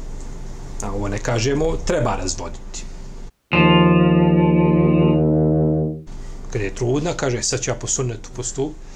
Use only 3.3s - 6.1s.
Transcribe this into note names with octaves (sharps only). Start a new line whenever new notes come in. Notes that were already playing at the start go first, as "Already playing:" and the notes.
D#2 F3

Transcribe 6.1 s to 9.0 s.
Kad je trudna, kaže, e, sad ću ja po sunetu postup.